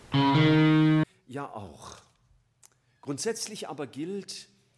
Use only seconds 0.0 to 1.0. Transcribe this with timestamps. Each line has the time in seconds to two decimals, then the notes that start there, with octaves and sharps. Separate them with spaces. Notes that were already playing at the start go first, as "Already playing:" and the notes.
0.14 C#3
0.35 D#3